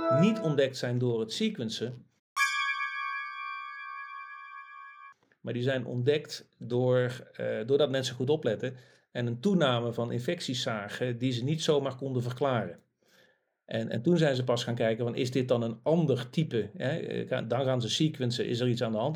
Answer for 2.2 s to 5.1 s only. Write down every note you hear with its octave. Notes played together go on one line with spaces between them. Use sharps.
C#6 D6 G6 G#6 D7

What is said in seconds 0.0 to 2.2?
niet ontdekt zijn door het sequencen,